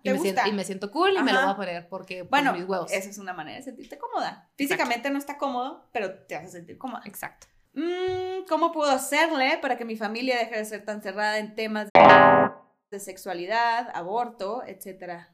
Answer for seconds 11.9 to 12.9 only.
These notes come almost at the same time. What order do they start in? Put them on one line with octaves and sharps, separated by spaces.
E2 G#2 C3 G#3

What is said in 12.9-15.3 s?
de sexualidad, aborto, etcétera?